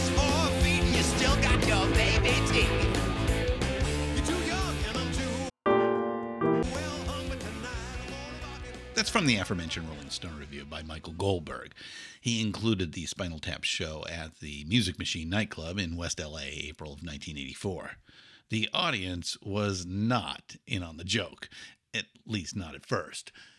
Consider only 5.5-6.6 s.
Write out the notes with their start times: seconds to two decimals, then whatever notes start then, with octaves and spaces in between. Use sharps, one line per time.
5.66 A#2 A3 D4 F4 G4
6.41 E3 A#3 E4 G4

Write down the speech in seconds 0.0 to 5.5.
still got your baby teeth.